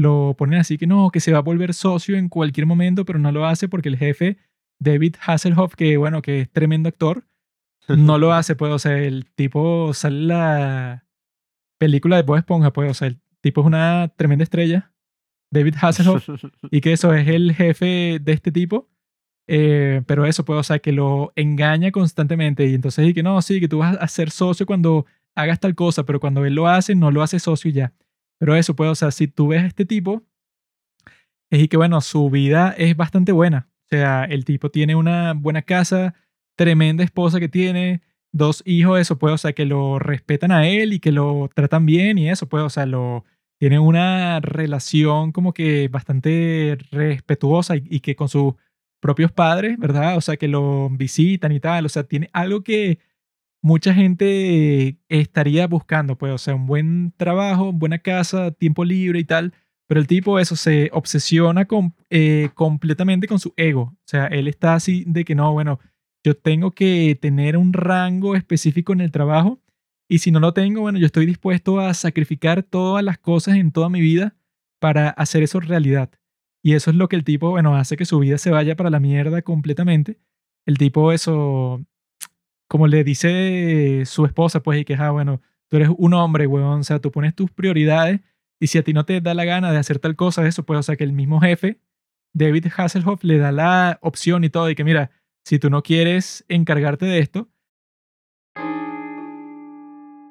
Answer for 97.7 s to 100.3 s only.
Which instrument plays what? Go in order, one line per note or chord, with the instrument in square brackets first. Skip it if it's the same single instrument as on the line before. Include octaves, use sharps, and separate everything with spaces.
[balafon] E3 D#4 B4 [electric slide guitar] D4 G#4
[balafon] E4